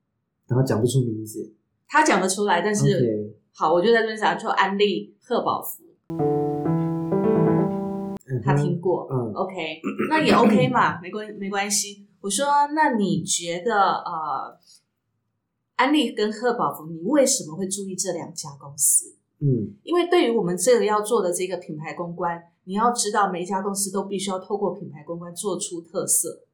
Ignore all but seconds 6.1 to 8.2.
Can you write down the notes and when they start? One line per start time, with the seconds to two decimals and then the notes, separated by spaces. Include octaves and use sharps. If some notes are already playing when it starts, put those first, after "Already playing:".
Already playing: E3
6.19 D3
6.65 E3
7.12 G3
7.24 A3
7.35 E3
7.47 E3
7.58 G3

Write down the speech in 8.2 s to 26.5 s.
他听过。嗯 OK，那也 OK 嘛， 没关没关系。我说，那你觉得呃，安利跟贺宝福，你为什么会注意这两家公司？嗯，因为对于我们这个要做的这个品牌公关，你要知道每一家公司都必须要透过品牌公关做出特色。